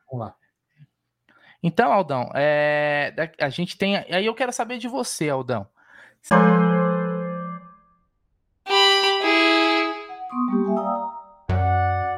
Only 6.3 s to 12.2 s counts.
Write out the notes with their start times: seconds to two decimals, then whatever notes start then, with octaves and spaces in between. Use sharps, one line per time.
6.31 F3 G#3 A4 B4 C5 D5 G#5 B5
8.67 G4 B5
9.22 E4 G#4
10.09 F#5
10.30 B3 C6 C#6 D#6
10.48 G3 A#3 G4
10.65 E5 G5 G#5
10.76 D5 F5 G5 A#5 D#6 E6
10.95 A#5
11.49 F#2 F#4 D5 F#5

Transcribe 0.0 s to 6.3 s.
vamos lá. Então, Aldão, é, a gente tem. Aí eu quero saber de você, Aldão.